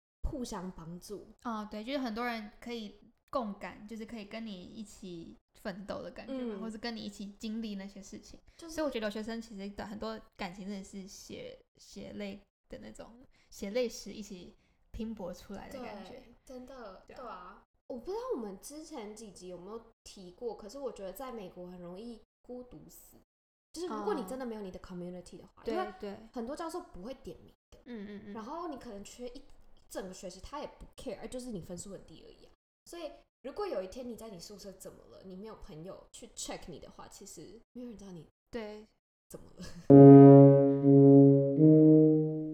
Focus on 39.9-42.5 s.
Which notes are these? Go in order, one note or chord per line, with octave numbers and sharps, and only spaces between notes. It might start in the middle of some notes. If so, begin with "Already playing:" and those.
Already playing: C#3
C#3
D#3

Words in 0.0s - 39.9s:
互相帮助。哦，对，就是很多人可以共感，就是可以跟你一起奋斗的感觉嘛，嗯或是跟你一起经历那些事情。就是所以我觉得留学生其实的很多感情真的是血血泪的那种血泪史一起拼搏出来的感觉。真的，对啊对啊。我不知道我们之前几集有没有提过，可是我觉得在美国很容易孤独死。就是如果你哦真的没有你的 community 的话，因为对对，很多教授不会点名的，嗯嗯嗯，然后你可能缺一一 整个学期，他也不 care，就是你分数很低而已啊。所以 如果有一天你在你宿舍怎么了，你没有朋友去 check 你的话，其实没有人知道你对 怎么了。